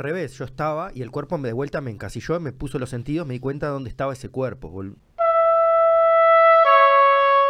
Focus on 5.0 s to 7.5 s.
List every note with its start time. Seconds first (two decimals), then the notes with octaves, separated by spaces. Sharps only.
5.21 E5
6.65 C#5